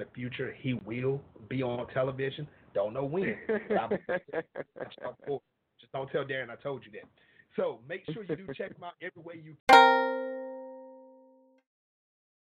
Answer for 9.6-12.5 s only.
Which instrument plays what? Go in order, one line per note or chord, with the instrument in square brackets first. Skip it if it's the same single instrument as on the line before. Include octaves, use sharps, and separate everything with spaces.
[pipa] C4 A#4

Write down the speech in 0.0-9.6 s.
the future he will be on television. Don't know when. but I believe just don't tell Darren I told you that. So make sure you do check him out every way you